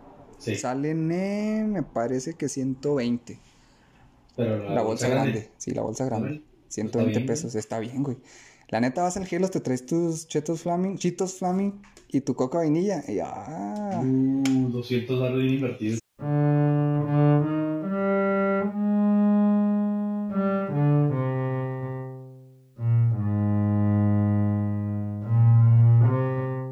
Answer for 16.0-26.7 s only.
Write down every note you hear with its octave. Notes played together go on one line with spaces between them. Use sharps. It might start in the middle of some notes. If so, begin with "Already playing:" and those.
D3
D3
D#3
G3
G#3
G3
D3
C3
A#2
G#2
A#2
C3